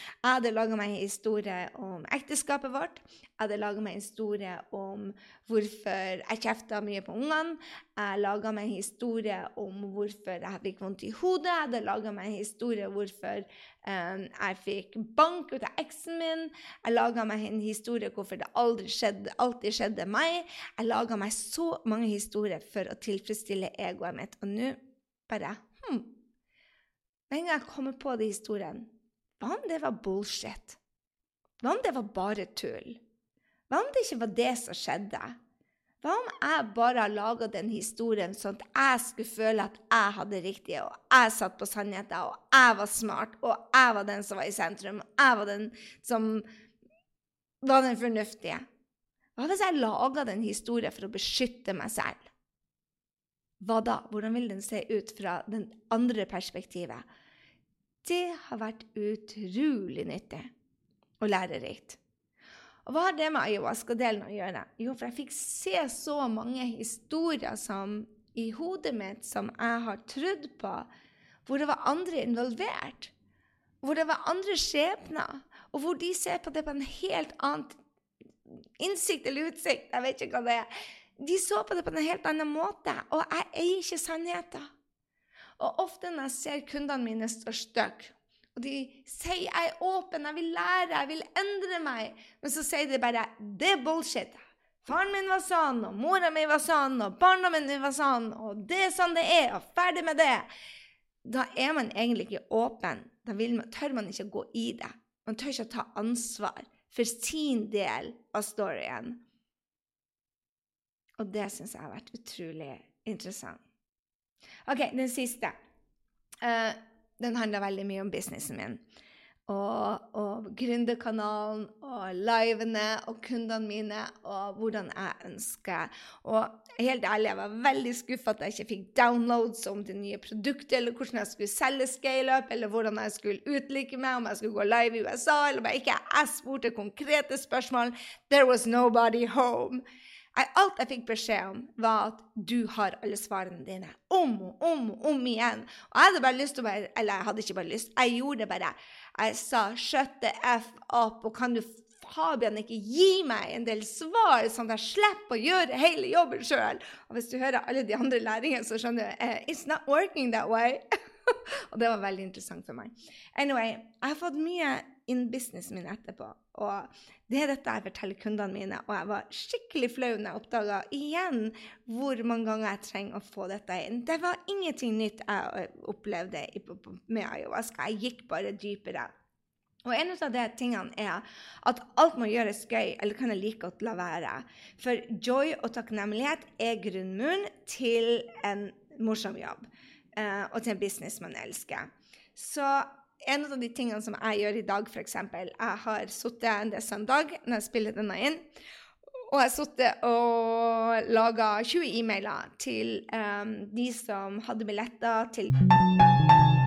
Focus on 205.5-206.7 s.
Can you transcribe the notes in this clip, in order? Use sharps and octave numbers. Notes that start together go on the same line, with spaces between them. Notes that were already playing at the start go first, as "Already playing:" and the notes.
Already playing: C3
F#3
A5
F#3
C3 G#5
D#3
A5
C3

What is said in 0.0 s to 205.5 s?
Jeg hadde laga meg en historie om ekteskapet vårt. Jeg hadde laga meg en historie om hvorfor jeg kjefta mye på ungene. Jeg laga meg en historie om hvorfor jeg fikk vondt i hodet. Jeg hadde laga meg en historie om hvorfor um, jeg fikk bank ut av eksen min. Jeg laga meg en historie om hvorfor det aldri skjedde, alltid skjedde meg. Jeg laga meg så mange historier for å tilfredsstille egoet mitt. Og nå bare hm, med en gang jeg kommer på den historien Hva om det var bullshit? Hva om det var bare tull? Hva om det ikke var det som skjedde? Hva om jeg bare har laga den historien sånn at jeg skulle føle at jeg hadde riktig, og jeg satt på sannheten, og jeg var smart, og jeg var den som var i sentrum, og jeg var den som var den fornuftige? Hva hvis jeg laga den historien for å beskytte meg selv? Hva da? Hvordan vil den se ut fra den andre perspektivet? Det har vært utrolig nyttig og lærerikt. Og hva har det med ayahuasca-delen å gjøre? Jo, for jeg fikk se så mange historier som, i hodet mitt som jeg har trodd på, hvor det var andre involvert. Hvor det var andre skjebner, og hvor de ser på det på en helt annen innsikt eller utsikt. Jeg vet ikke hva det er. De så på det på en helt annen måte, og jeg eier ikke sannheten. Og ofte når jeg ser kundene mine stå stygge, og de sier 'jeg er åpen, jeg vil lære, jeg vil endre meg', men så sier de bare 'det er bullshit'. Faren min var sånn, og mora mi var sånn, og barndommen min var sånn, og det er sånn det er, og ferdig med det. Da er man egentlig ikke åpen. Da man, tør man ikke gå i det. Man tør ikke ta ansvar for sin del av storyen. Og det syns jeg har vært utrolig interessant. OK, den siste. Uh, den handler veldig mye om businessen min. Og, og gründerkanalen og livene og kundene mine og hvordan jeg ønsker. Og helt ærlig, jeg var veldig skuffa at jeg ikke fikk downloads om det nye produktet, eller hvordan jeg skulle selge scaleup, eller hvordan jeg skulle utlike meg, om jeg skulle gå live i USA, eller om jeg ikke jeg spurte konkrete spørsmål. There was nobody home. Jeg, alt jeg fikk beskjed om, var at du har alle svarene dine. Om og om og om igjen. Og jeg hadde bare lyst til å bare Eller jeg hadde ikke bare lyst, jeg gjorde det bare. Jeg sa 'shut the f up', og kan du Fabian ikke gi meg en del svar, sånn at jeg slipper å gjøre hele jobben sjøl? Og hvis du hører alle de andre læringene, så skjønner du uh, It's not working that way. og det var veldig interessant for meg. Anyway, jeg har fått mye in businessen min etterpå. Og det er dette jeg forteller kundene mine. Og jeg var skikkelig flau når jeg oppdaga igjen hvor mange ganger jeg trenger å få dette inn. Det var ingenting nytt jeg opplevde med ayahuasca. Jeg gikk bare dypere. Og en av de tingene er at alt må gjøres gøy, eller kan jeg like godt la være. For joy og takknemlighet er grunnmuren til en morsom jobb. Uh, og til en business man elsker. Så en av de tingene som jeg gjør i dag, f.eks. Jeg har sittet en del søndag når jeg spiller denne inn. Og jeg har sittet og laga 20 e-mailer til um, de som hadde billetter til